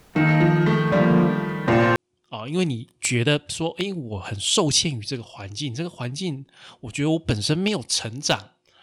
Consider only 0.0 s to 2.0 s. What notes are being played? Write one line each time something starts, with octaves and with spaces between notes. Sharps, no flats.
D#3 A#3 D#4 A4
F3
A3
D3 F3 G3 A#3
A#2 C4 F4 A4 C5